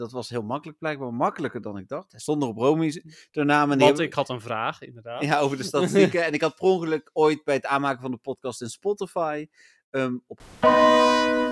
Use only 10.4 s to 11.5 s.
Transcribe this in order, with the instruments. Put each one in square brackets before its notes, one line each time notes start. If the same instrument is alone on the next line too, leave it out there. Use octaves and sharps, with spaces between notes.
[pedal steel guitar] B3 D#4 [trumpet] B4 [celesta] D#5 C6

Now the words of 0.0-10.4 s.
dat was heel makkelijk, blijkbaar makkelijker dan ik dacht. Hij stond nog op Romi's de naam. En die Want ik had een vraag, inderdaad. Ja, over de statistieken. en ik had per ongeluk ooit bij het aanmaken van de podcast in Spotify ehm, op